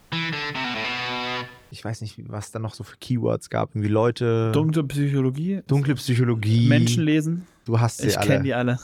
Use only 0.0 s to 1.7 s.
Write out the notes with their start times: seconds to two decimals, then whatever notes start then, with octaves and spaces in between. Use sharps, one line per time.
0.12 E3
0.33 D3
0.55 C3
0.65 B2
0.75 A2
0.84 B2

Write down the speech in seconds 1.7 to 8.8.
Ich weiß nicht, was da noch so für Keywords gab. Irgendwie Leute. Dunkle Psychologie, dunkle Psychologie. Menschen lesen. Du hast sie Ich alle. kenne die alle.